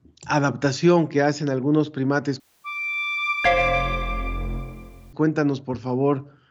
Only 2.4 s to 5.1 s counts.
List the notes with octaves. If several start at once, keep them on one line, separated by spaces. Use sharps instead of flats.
D6
F1 C5 C#5 F5 B6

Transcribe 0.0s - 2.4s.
adaptación que hacen algunos primates.